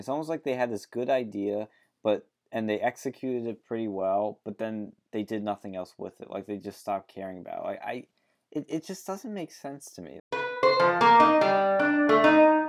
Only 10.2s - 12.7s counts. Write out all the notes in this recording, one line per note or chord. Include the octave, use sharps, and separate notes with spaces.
B4
C5
F3
A#3
D#4
G3
D4
A3
D#4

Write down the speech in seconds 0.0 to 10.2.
It's almost like they had this good idea, but and they executed it pretty well, but then they did nothing else with it. Like they just stopped caring about. It. Like I, it, it just doesn't make sense to me.